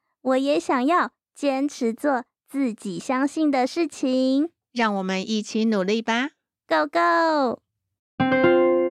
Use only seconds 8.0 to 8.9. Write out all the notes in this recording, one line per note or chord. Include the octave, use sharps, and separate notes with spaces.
C4
C5
F4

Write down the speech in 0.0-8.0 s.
我也想要坚持做自己相信的事情。让我们一起努力吧！Go go！